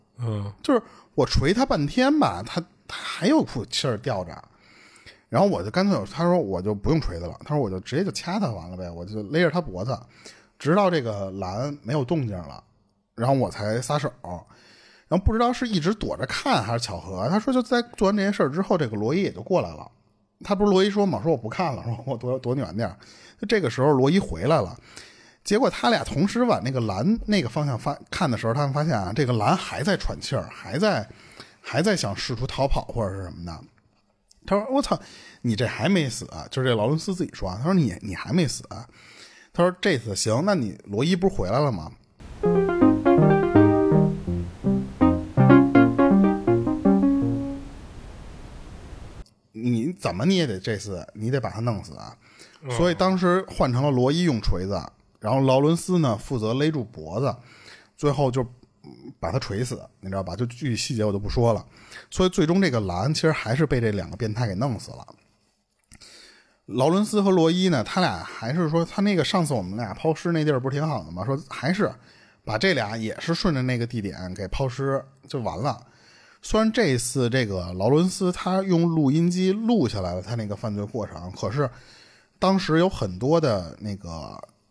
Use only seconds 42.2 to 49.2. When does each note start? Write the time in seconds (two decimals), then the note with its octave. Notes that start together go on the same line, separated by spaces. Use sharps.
42.43 F3 G#4
42.55 G4
42.69 F4
42.81 G#2 C4 D#4
43.06 C#4 F4
43.18 D#3 G3
43.30 G4
43.43 F4
43.55 G#2 D#4 G4
43.91 D#3 G3
44.27 F2
44.64 C3 G3
45.01 F2 C4 D#4
45.37 C3 G3
45.50 C#4 F4
45.75 A#2 C#4 F4
45.99 C#4 F4
46.11 G3
46.24 D#4 G4
46.47 A#2 C#4 F4
46.67 C4 D#4
46.85 G3 C#4
47.03 C#4
47.22 A#2